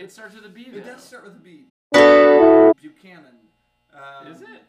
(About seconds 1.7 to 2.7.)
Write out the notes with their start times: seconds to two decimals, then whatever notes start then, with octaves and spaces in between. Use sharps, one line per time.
1.94 B3 D4 F#4 A4
2.40 E4